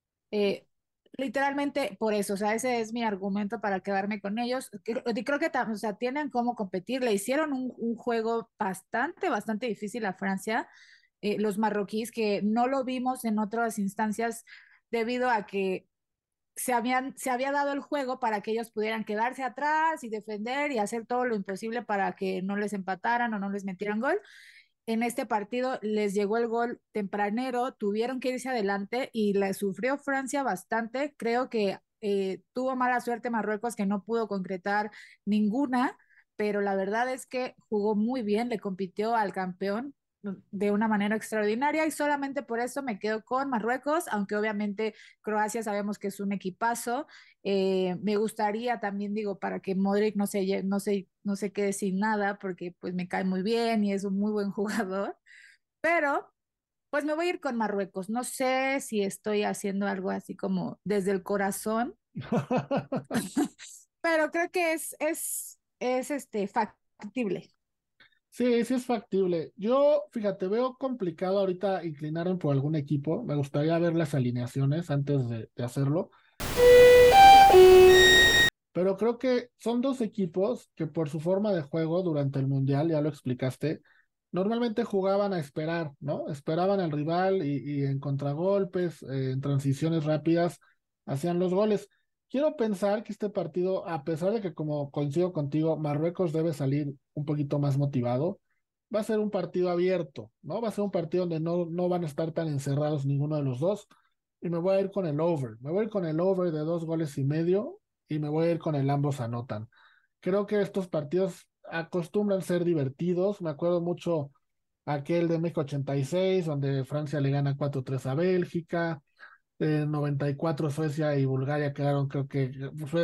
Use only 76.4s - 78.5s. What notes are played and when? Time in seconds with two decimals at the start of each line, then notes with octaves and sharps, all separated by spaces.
76.59 B4
77.15 G5
77.53 F#4
77.90 A#6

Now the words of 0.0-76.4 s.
eh, literalmente por eso, o sea, ese es mi argumento para quedarme con ellos. Creo, creo que o sea, tienen cómo competir, le hicieron un, juego bastante, bastante difícil a Francia. Eh, los marroquíes que no lo vimos en otras instancias debido a que se, habían, se había dado el juego para que ellos pudieran quedarse atrás y defender y hacer todo lo imposible para que no les empataran o no les metieran gol. En este partido les llegó el gol tempranero, tuvieron que irse adelante y le sufrió Francia bastante. Creo que eh, tuvo mala suerte Marruecos que no pudo concretar ninguna, pero la verdad es que jugó muy bien, le compitió al campeón de una manera extraordinaria y solamente por eso me quedo con Marruecos, aunque obviamente Croacia sabemos que es un equipazo. Eh, me gustaría también, digo, para que Modric no se, no, se, no se quede sin nada, porque pues me cae muy bien y es un muy buen jugador, pero pues me voy a ir con Marruecos. No sé si estoy haciendo algo así como desde el corazón, pero creo que es, es, es este, factible. Sí, sí es factible. Yo, fíjate, veo complicado ahorita inclinarme por algún equipo. Me gustaría ver las alineaciones antes de, hacerlo.